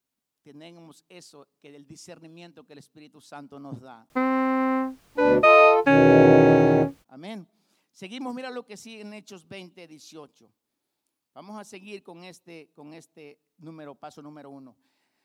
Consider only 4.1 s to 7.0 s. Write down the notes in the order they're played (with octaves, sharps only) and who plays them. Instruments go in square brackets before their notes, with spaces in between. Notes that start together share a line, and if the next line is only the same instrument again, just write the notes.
[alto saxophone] C4
[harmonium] D2 B2 D4 [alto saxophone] B4
[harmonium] F4 A4 [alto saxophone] D#5
[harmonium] E2 B2 D#3 [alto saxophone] C#4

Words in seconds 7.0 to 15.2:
Amén. Seguimos, mira lo que sigue en Hechos 20, 18. Vamos a seguir con este, con este número, paso número uno.